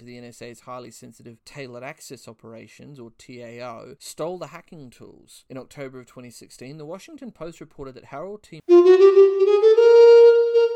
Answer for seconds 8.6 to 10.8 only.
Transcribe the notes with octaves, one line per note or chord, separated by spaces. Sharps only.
F4
F#4
G4
G4
G4
G#4
A4
A#4
A#4